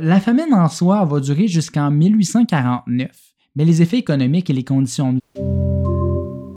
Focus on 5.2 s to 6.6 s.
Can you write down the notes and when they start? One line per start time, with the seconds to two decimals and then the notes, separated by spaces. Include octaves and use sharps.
5.37 F2 C3 G3
5.86 F4